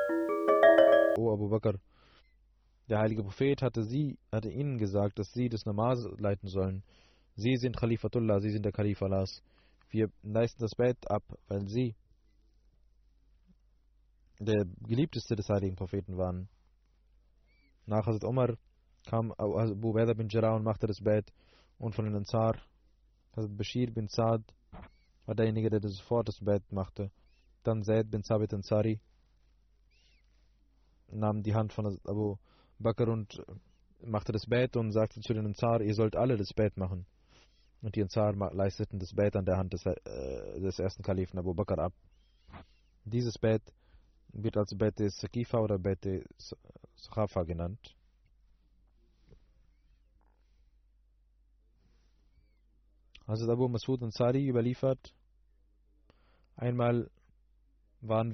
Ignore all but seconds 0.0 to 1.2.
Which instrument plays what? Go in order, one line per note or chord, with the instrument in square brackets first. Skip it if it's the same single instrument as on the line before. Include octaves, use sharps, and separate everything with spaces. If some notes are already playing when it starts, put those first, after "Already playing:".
Already playing: [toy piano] B4 D5
E4
G#4
G#4 C#5 D#5
D5 E5
E4
C#5 D#5
G#4 D5